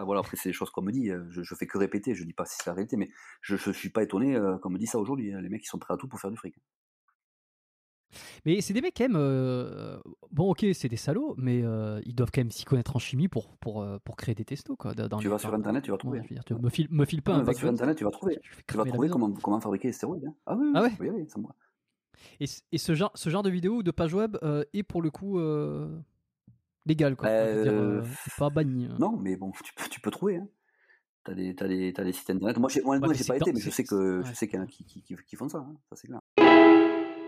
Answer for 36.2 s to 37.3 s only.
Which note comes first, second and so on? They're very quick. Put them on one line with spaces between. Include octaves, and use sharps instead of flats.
G#4 E4 G4 E5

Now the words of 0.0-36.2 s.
Voilà, après c'est des choses qu'on me dit. Euh, je, je fais que répéter. Je dis pas si c'est la réalité, mais je, je suis pas étonné euh, qu'on me dit ça aujourd'hui. Hein. Les mecs ils sont prêts à tout pour faire du fric. Mais c'est des mecs quand même. Euh, bon, ok, c'est des salauds, mais ils doivent quand même s'y connaître en chimie pour pour pour créer des testos quoi. Dans tu vas sur internet, tu vas trouver. tu me file me file pas. un sur internet, tu vas trouver. Tu vas trouver comment comment fabriquer les stéroïdes. Hein. Ah oui, ah ouais. Oui, oui, ça me et, et, ce genre, ce genre de vidéo ou de page web est pour le coup légal quoi. Euh, euh, pas banni. Non, mais bon, tu peux, tu peux trouver. Hein. T'as des, t'as des, t'as des sites internet. Moi, j'ai, moi, j'ai pas été, mais je sais que, je sais qu'il y en a qui, qui, qui, font ça. Hein. Ça, c'est clair.